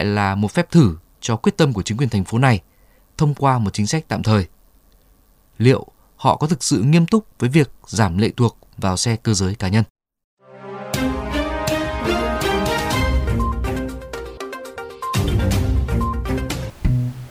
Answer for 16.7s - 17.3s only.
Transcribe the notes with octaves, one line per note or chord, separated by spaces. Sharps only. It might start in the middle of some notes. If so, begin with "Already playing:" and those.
B2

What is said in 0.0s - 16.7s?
là một phép thử cho quyết tâm của chính quyền thành phố này thông qua một chính sách tạm thời liệu họ có thực sự nghiêm túc với việc giảm lệ thuộc vào xe cơ giới cá nhân.